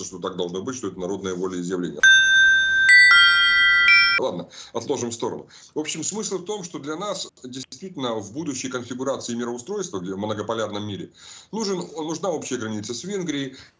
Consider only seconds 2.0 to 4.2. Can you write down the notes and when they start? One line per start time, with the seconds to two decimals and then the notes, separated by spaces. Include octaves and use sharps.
2.03 G6
2.89 B6
3.11 F6
3.88 D7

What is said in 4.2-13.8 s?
Ладно, отложим в сторону. В общем, смысл в том, что для нас действительно в будущей конфигурации мироустройства, где в многополярном мире, нужен, нужна общая граница с Венгрией,